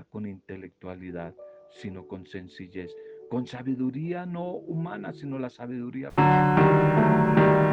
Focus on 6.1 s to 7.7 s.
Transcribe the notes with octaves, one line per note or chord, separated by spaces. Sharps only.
D3 F#3
D#3 G3
F#3 A3
D#3 G3